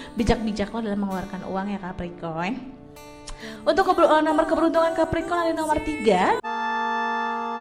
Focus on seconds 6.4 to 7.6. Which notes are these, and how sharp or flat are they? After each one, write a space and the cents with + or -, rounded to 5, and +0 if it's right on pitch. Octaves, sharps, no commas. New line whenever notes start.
A#3 +0 G#4 +0 A5 +0